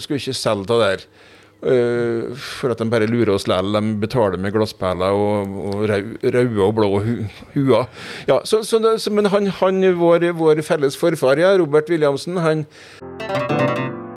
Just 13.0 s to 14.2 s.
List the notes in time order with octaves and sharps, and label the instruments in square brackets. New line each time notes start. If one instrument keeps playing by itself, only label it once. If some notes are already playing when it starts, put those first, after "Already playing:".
Already playing: [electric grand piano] F2 C3
[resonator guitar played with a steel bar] A3
G3
C3
B2
[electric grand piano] A2 F3 B3 F4 B4 [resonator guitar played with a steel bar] D3
[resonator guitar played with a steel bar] C3
B2
C3